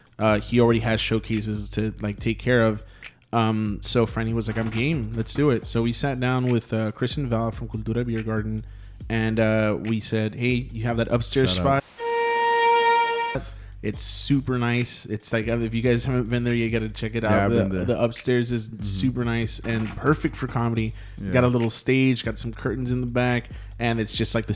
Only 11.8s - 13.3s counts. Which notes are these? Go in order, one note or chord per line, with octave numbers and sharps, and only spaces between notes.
A#4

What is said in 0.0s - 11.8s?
uh he already has showcases to like take care of um, so Franny was like, "I'm game. Let's do it." So we sat down with uh, Chris and Val from Cultura Beer Garden, and uh, we said, "Hey, you have that upstairs Shout spot.